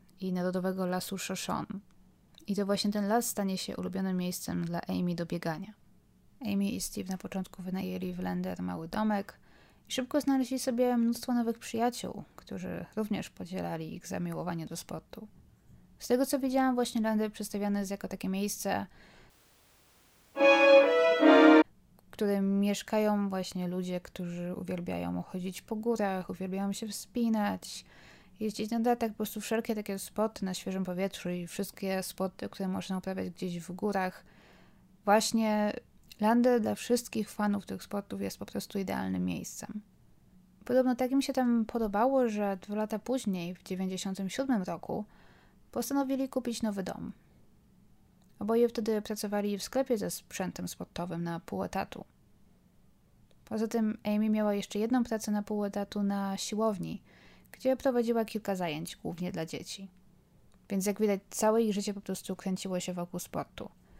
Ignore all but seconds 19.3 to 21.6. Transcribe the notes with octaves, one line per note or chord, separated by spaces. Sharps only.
D4 E4 C#5 G#5
B4 E5
C#4 D#4 F4 A#4 D5 A#5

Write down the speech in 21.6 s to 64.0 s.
w którym mieszkają właśnie ludzie, którzy uwielbiają chodzić po górach, uwielbiają się wspinać, jeździć na datach, po prostu wszelkie takie sporty na świeżym powietrzu i wszystkie sporty, które można uprawiać gdzieś w górach, właśnie Lander dla wszystkich fanów tych sportów jest po prostu idealnym miejscem. Podobno tak im się tam podobało, że dwa lata później, w 1997 roku, postanowili kupić nowy dom. Oboje wtedy pracowali w sklepie ze sprzętem sportowym na pół etatu. Poza tym Amy miała jeszcze jedną pracę na pół etatu na siłowni, gdzie prowadziła kilka zajęć, głównie dla dzieci. Więc jak widać, całe ich życie po prostu kręciło się wokół sportu–